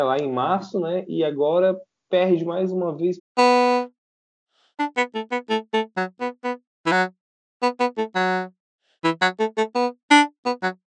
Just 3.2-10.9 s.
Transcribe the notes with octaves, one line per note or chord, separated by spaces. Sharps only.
B3
D4
B3
A3
B3
A3
A3
F#3
B3
B3
E3
F#3
B3
B3
A3
F#3
E3
F#3
A3
A3
B3
D4
B3
F#3